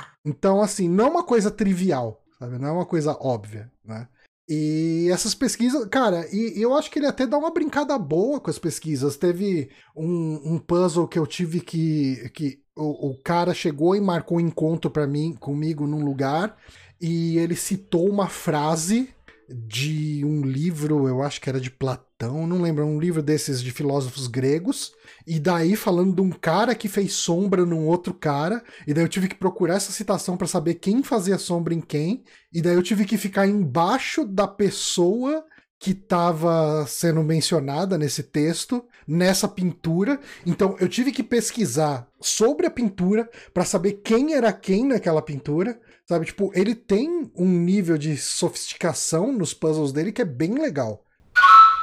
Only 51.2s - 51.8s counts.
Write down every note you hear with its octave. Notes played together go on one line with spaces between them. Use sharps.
F#6
C#6
E6